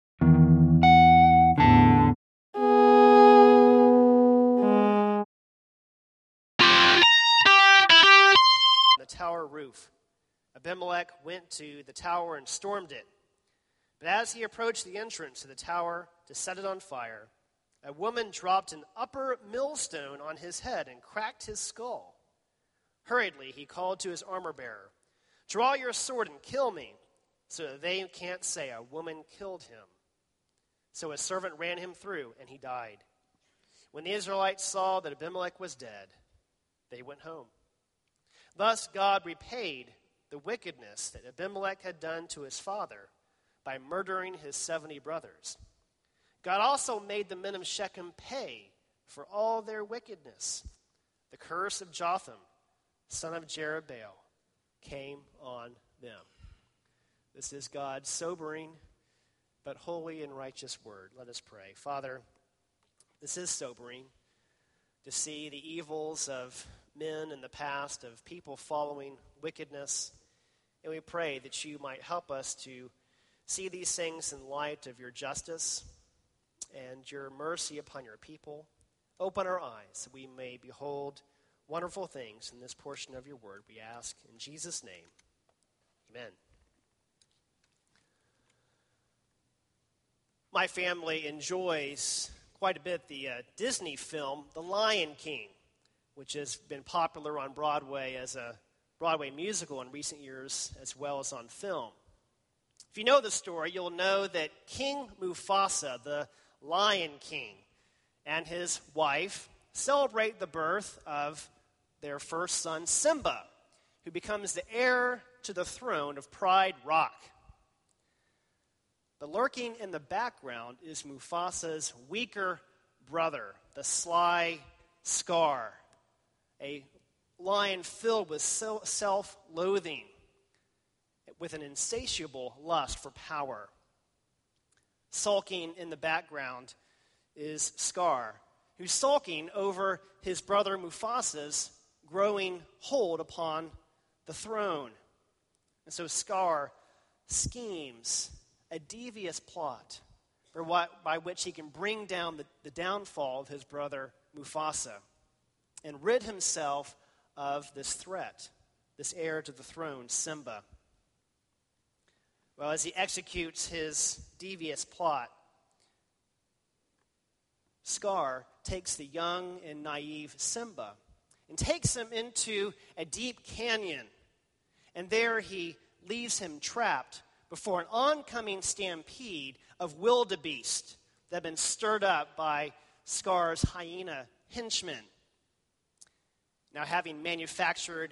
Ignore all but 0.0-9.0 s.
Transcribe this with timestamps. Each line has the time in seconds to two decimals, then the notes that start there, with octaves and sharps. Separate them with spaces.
0.21 E2 D#3
0.83 F#5
1.58 A1 E2 D3 A5
2.60 B3 G#4
4.60 G#3
6.60 F4 G4
7.02 A#5
7.46 G4
7.90 E4
8.04 G4
8.36 C6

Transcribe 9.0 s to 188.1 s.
the tower roof. Abimelech went to the tower and stormed it. But as he approached the entrance to the tower to set it on fire, a woman dropped an upper millstone on his head and cracked his skull. Hurriedly, he called to his armor bearer, Draw your sword and kill me, so that they can't say a woman killed him. So his servant ran him through, and he died. When the Israelites saw that Abimelech was dead, they went home. Thus, God repaid the wickedness that Abimelech had done to his father by murdering his 70 brothers. God also made the men of Shechem pay for all their wickedness. The curse of Jotham son of Jerubbaal, came on them. This is God's sobering but holy and righteous word. Let us pray. Father, this is sobering to see the evils of men in the past, of people following wickedness. And we pray that you might help us to see these things in light of your justice and your mercy upon your people. Open our eyes that we may behold wonderful things in this portion of your word, we ask in Jesus' name. Amen. My family enjoys quite a bit the uh, Disney film, The Lion King, which has been popular on Broadway as a Broadway musical in recent years, as well as on film. If you know the story, you'll know that King Mufasa, the Lion King, and his wife celebrate the birth of their first son, Simba, who becomes the heir to the throne of Pride Rock. Lurking in the background is Mufasa's weaker brother, the sly Scar, a lion filled with self loathing, with an insatiable lust for power. Sulking in the background is Scar, who's sulking over his brother Mufasa's growing hold upon the throne. And so Scar schemes a devious plot what, by which he can bring down the, the downfall of his brother Mufasa and rid himself of this threat, this heir to the throne, Simba. Well, as he executes his devious plot, Scar takes the young and naive Simba and takes him into a deep canyon. And there he leaves him trapped before an oncoming stampede of wildebeest that have been stirred up by Scar's hyena henchmen. Now, having manufactured